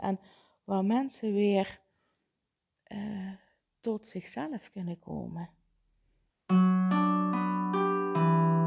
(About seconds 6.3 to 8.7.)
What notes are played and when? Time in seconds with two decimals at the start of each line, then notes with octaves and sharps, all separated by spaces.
6.49 F#3
6.91 D4
7.33 B3
7.73 G4
8.15 E3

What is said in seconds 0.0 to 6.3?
en waar mensen weer uh, tot zichzelf kunnen komen.